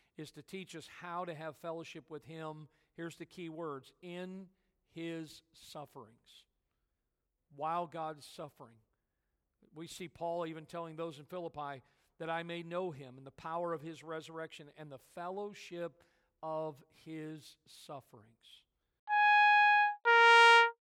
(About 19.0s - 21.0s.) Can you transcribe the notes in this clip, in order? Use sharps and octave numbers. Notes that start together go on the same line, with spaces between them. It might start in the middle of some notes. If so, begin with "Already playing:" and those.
G#5
A#4